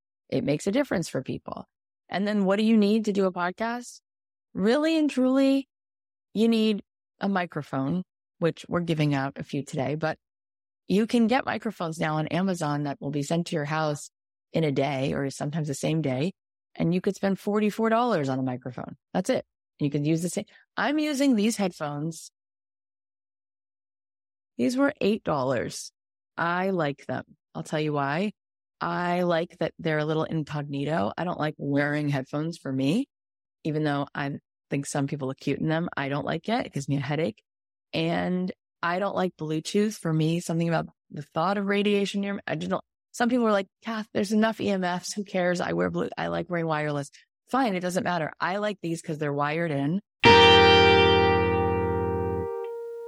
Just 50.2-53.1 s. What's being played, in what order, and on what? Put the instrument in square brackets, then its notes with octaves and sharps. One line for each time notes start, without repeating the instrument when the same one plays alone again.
[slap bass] F2 G#2 [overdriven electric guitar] G4 [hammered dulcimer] A#4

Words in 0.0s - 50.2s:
it makes a difference for people. And then what do you need to do a podcast? Really and truly, you need a microphone, which we're giving out a few today, but you can get microphones now on Amazon that will be sent to your house in a day or sometimes the same day. And you could spend $44 on a microphone. That's it. You can use the same. I'm using these headphones these were $8. I like them. I'll tell you why. I like that they're a little incognito. I don't like wearing headphones for me, even though I think some people look cute in them. I don't like it. It gives me a headache. And I don't like Bluetooth for me. Something about the thought of radiation near me. I just don't. Some people are like, Kath, there's enough EMFs. Who cares? I wear blue. I like wearing wireless. Fine. It doesn't matter. I like these because they're wired in